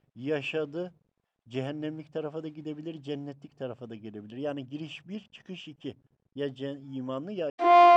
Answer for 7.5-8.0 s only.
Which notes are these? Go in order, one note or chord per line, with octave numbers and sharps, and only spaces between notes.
F4